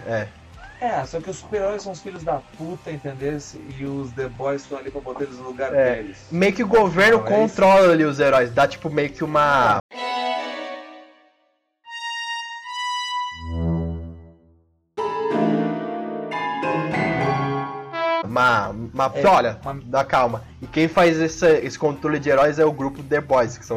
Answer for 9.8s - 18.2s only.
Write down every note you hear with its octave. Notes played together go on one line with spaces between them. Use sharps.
B3 G#4 E5 F#5
D#4 C#5 D5
A#5
B5
E2
G#4 A4 A#5 B5
E3 A3 A#3 D4 D#4 F#4
G#5 B5 A6 C7 F7
D#3 E3 C5 G#5 D#7 E7
C2 B2 E3 F#5 B6 C7
C#3 G5 C#6
E4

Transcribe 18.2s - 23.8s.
uma, uma É, olha, uma- dá calma. E quem faz esse, esse controle de heróis é o grupo The Boys, que são